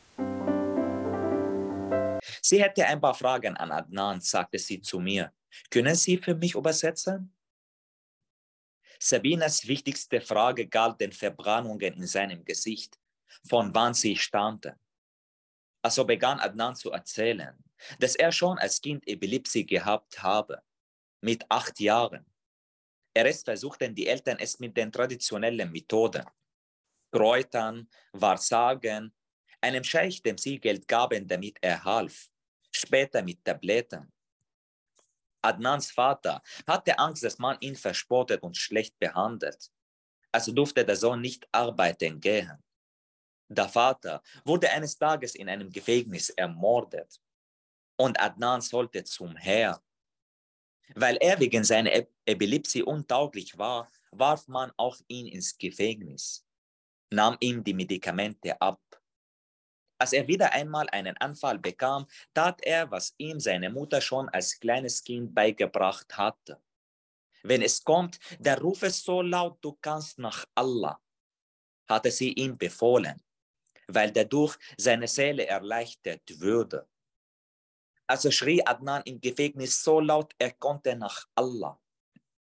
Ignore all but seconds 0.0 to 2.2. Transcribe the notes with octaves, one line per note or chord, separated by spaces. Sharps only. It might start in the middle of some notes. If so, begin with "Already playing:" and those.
G2 C4
G3
D4
G3
C4 E4
G2
G2 A4
G4
G3 E4
D4 G4
G3
G2
G2 C5 E5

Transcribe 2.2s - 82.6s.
Sie hätte ein paar Fragen an Adnan, sagte sie zu mir. Können Sie für mich übersetzen? Sabinas wichtigste Frage galt den Verbrennungen in seinem Gesicht, von wann sie stammten. Also begann Adnan zu erzählen dass er schon als Kind Epilepsie gehabt habe, mit acht Jahren. Erst versuchten die Eltern es mit den traditionellen Methoden, Kräutern, Wahrsagen, einem Scheich, dem sie Geld gaben, damit er half, später mit Tabletten. Adnans Vater hatte Angst, dass man ihn verspottet und schlecht behandelt. Also durfte der Sohn nicht arbeiten gehen. Der Vater wurde eines Tages in einem Gefängnis ermordet und Adnan sollte zum Herr. Weil er wegen seiner Epilepsie untauglich war, warf man auch ihn ins Gefängnis, nahm ihm die Medikamente ab. Als er wieder einmal einen Anfall bekam, tat er, was ihm seine Mutter schon als kleines Kind beigebracht hatte. Wenn es kommt, dann ruf es so laut du kannst nach Allah, hatte sie ihm befohlen, weil dadurch seine Seele erleichtert würde. Also schrie Adnan im Gefängnis so laut, er konnte nach Allah.